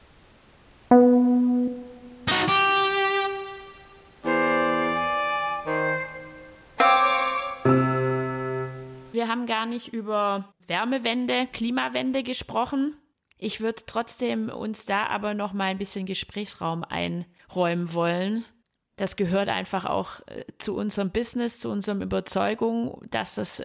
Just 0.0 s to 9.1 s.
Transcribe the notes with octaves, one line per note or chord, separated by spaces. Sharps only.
B3
D#4 F#4
G4
E2 C5 D5
G#5
D#3 C5
C4 C#5 F5 G5 D6
C3 E6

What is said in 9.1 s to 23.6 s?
Wir haben gar nicht über Wärmewende, Klimawende gesprochen. Ich würde trotzdem uns da aber noch mal ein bisschen Gesprächsraum einräumen wollen. Das gehört einfach auch äh, zu unserem Business, zu unserem Überzeugung, dass das